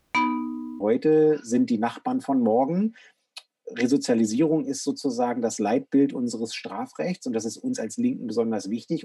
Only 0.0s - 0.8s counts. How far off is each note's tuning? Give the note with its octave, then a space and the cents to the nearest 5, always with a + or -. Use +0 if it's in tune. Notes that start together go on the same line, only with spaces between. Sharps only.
B3 +0 D#4 +0 B5 +0